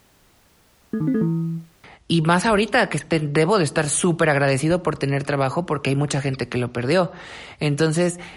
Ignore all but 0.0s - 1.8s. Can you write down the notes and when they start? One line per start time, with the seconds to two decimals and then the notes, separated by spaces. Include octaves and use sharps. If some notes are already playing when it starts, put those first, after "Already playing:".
0.93 A3
1.00 D#3
1.07 C4
1.14 A3
1.21 E3